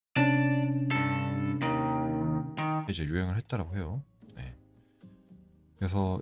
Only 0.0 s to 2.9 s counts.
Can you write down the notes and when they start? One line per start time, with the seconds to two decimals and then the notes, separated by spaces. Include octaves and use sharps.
0.16 C3 C#4 D4 D5 A5
0.91 G2 A4
1.62 D#2 D#3
2.58 D#3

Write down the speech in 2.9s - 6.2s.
이제 유행을 했다라고 해요. 네. 그래서